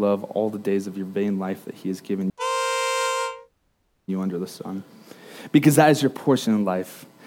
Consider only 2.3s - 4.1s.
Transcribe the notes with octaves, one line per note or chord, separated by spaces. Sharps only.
A#4 C5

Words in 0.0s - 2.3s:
love all the days of your vain life that he has given